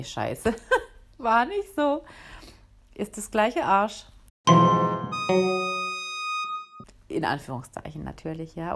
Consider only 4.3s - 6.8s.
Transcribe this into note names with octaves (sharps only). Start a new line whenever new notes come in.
B1 G#2 E3 F3 C6
D#6
F#3